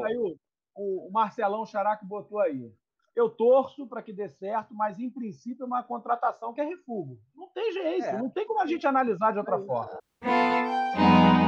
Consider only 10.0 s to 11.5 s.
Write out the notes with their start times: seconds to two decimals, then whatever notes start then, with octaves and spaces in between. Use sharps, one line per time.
10.24 B3 F4 A4
10.66 G5
10.96 F2 G3 G#3 B3 D#4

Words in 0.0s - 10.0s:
Aí, o, o Marcelão Xaraque botou aí. Eu torço para que dê certo, mas em princípio é uma contratação que é refugo. Não tem jeito, É. não tem como a gente analisar de outra forma.